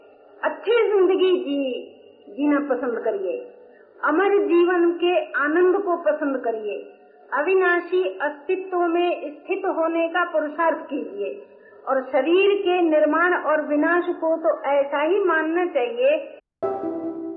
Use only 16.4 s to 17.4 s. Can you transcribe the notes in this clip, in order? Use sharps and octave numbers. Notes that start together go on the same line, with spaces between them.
G4 E5
E4
E4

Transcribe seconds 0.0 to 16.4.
अच्छी ज़िंदगी जी, जीना पसंद करिए। अमर जीवन के आनंद को पसंद करिए। अविनाशी अस्तित्व में स्थित होने का पुरुषार्थ कीजिए। और शरीर के निर्माण और विनाश को तो ऐसा ही मानना चाहिए,